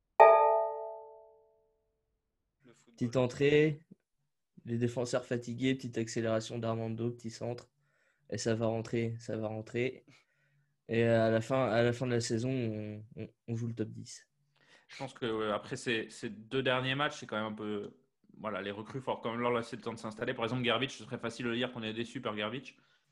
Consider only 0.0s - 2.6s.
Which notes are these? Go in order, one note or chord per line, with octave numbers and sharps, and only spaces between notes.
A4 D5 E5 G#5 A5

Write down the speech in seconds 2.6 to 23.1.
Petite entrée, les défenseurs fatigués, petite accélération d'Armando, petit centre et ça va rentrer, ça va rentrer. Et à la fin, à la fin de la saison, on, on, joue le top 10. Je pense que après ces, ces, deux derniers matchs, c'est quand même un peu. Voilà, les recrues, fort quand même leur laisser le temps de s'installer. Par exemple, Gervich, ce serait facile de dire qu'on est déçu par Gervich.